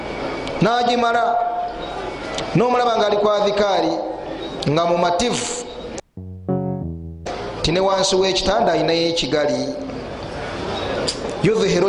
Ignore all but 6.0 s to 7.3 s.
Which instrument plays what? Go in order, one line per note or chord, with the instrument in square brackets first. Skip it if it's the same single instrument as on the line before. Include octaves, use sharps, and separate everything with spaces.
[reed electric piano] F#2
C#3 F#3
E2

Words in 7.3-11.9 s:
tine wansi w'ekitanda ayinayo ekigali yudhihiru